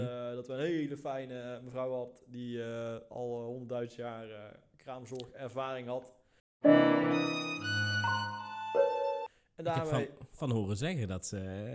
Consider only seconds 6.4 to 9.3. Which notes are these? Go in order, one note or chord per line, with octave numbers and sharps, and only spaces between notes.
C3 E3 A#3 D4 D5 D#5
D#6
G#2 F#6
A#5 C6
A5
A#4 B4 C#5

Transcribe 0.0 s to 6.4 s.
eh, dat we een hele fijne mevrouw had. Die eh, al honderdduizend jaar eh kraamzorgervaring had.